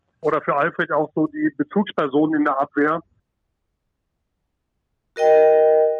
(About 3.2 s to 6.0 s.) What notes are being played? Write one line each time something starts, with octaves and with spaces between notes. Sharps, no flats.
F#4 A#4 D#5 G5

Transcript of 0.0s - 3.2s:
oder für Alfred auch so die Bezugsperson in der Abwehr,